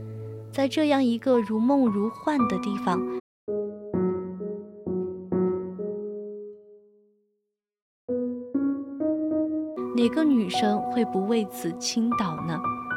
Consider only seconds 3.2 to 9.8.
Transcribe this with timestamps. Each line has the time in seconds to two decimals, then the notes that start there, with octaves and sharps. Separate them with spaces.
3.48 G#3
3.94 F#3
4.40 G#3
4.86 F#3
5.32 F#3
5.78 G#3
8.09 B3
8.54 C#4
9.00 D#4
9.31 D#4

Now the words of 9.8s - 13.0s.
哪个女生会不为此倾倒呢？